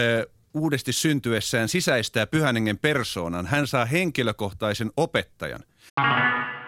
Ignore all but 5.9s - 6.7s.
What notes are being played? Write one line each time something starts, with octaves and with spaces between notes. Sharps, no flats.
C#3
A#3
B2
B3